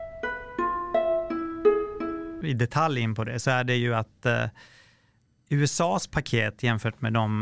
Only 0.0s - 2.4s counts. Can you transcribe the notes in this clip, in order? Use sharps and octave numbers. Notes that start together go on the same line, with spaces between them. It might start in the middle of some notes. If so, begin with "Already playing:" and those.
Already playing: E5
B4
F4
E5
E4
G#4
E4